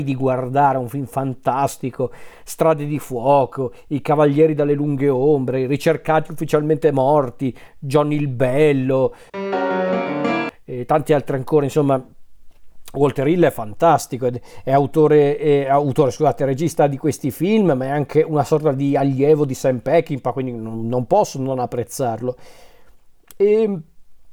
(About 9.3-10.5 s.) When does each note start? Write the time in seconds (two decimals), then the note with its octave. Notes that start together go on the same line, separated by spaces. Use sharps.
9.34 G3
9.52 C#4 F#4 A#4
9.70 F#3
9.88 A#3 C#4
10.06 D3
10.24 A#3 E4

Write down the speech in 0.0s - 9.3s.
di guardare, un film fantastico, Strade di fuoco, I cavalieri dalle lunghe ombre, I ricercati ufficialmente morti, Johnny il Bello